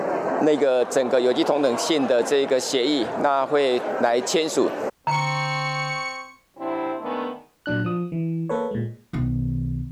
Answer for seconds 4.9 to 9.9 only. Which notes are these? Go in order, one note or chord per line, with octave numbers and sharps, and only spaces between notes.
D3 C4 A#5 C#6 C#7
C3 F#3 C4 D4 E4
D#3 G#3 A3 B3 C#4 D4
A#2 F#3 D4 F#6
F3 D#6
E3
A#3 A4 B4 C#5
A#2 G#3
B1 D#3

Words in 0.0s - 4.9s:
那个整个有机同等性的这个协议，那会来签署，